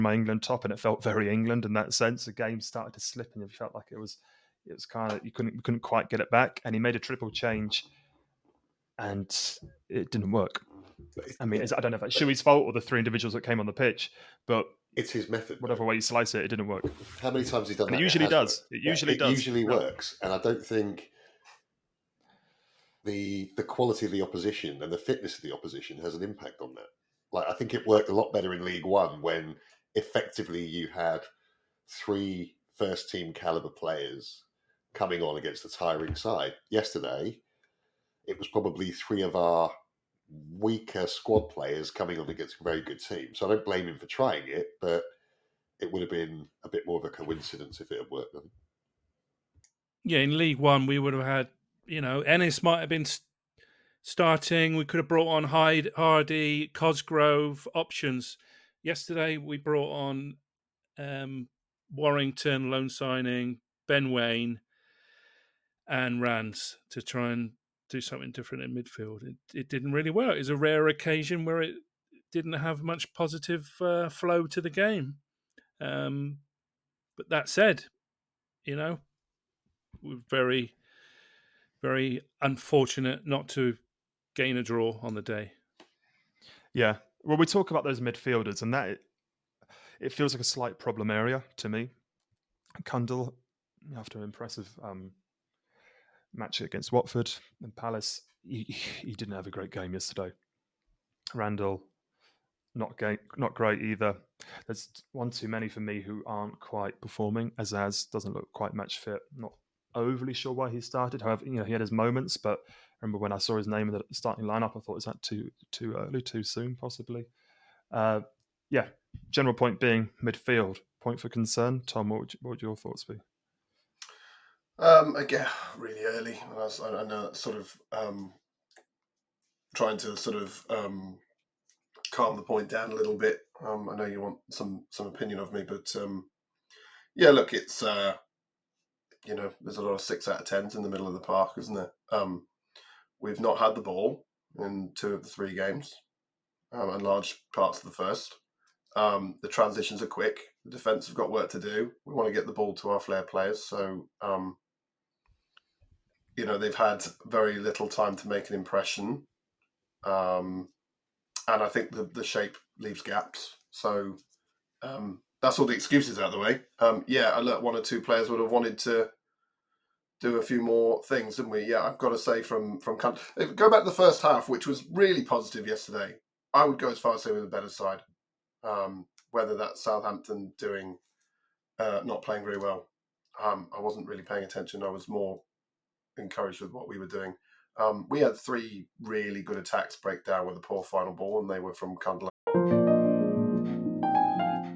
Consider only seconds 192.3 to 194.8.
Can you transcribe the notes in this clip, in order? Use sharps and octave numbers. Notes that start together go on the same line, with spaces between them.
A#4
F3 C5
A#2 D5
D4 D#5
D4
G#3
A#2
F3
C4
D#4
D#4 G5
C4 G#5
F3 F5
C4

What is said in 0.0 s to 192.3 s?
in my England top, and it felt very England in that sense. The game started to slip, and you felt like it was it was kind of you couldn't you couldn't quite get it back. And he made a triple change, and it didn't work. I mean, I don't know if it's Shuey's fault or the three individuals that came on the pitch, but it's his method. Whatever way you slice it, it didn't work. How many times he's done and that? It usually it does. Worked. It usually yeah, does. It usually works, and I don't think the the quality of the opposition and the fitness of the opposition has an impact on that. Like I think it worked a lot better in League One when effectively you had three first team caliber players coming on against the tiring side. Yesterday, it was probably three of our weaker squad players coming on against a very good team. So I don't blame him for trying it, but it would have been a bit more of a coincidence if it had worked. Yeah, in League One, we would have had, you know, Ennis might have been starting. We could have brought on Hyde, Hardie, Cosgrove options. Yesterday, we brought on um, Warrington, loan signing, Ben Waine, and Rands to try and do something different in midfield. It, it didn't really work. It was a rare occasion where it didn't have much positive uh, flow to the game. Um, but that said, you know, we're very, very unfortunate not to gain a draw on the day. Yeah. Well, we talk about those midfielders, and that it feels like a slight problem area to me. Cundle, after an impressive um, match against Watford and Palace, he, he didn't have a great game yesterday. Randell, not ga- not great either. There's one too many for me who aren't quite performing. Azaz doesn't look quite match fit. Not overly sure why he started. However, you know he had his moments, but I remember when I saw his name in the starting lineup, I thought is that too too early, too soon, possibly. Uh, yeah. General point being midfield. Point for concern. Tom, what would, you, what would your thoughts be? Um, again, really early. I, was, I know sort of um, trying to sort of um, calm the point down a little bit. Um, I know you want some some opinion of me, but um, yeah, look, it's uh, you know, there's a lot of six out of tens in the middle of the park, isn't there? Um, we've not had the ball in two of the three games, um, and large parts of the first. Um, the transitions are quick. The defence have got work to do. We want to get the ball to our flair players, so um, you know they've had very little time to make an impression, um, and I think the the shape leaves gaps. So um, that's all the excuses out of the way. Um, yeah, I look, one or two players would have wanted to do a few more things, didn't we? Yeah, I've got to say from from go back to the first half, which was really positive yesterday. I would go as far as say with a better side. Um, whether that's Southampton doing uh, not playing very well, um, I wasn't really paying attention. I was more encouraged with what we were doing. Um, we had three really good attacks break down with a poor final ball, and they were from Cundle